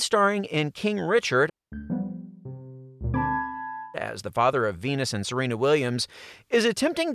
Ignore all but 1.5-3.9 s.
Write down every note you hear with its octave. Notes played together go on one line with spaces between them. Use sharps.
D2 G6
F3 G3 B3
C3
C#2 A#2
D3 C4 A5 B5 D6 G#6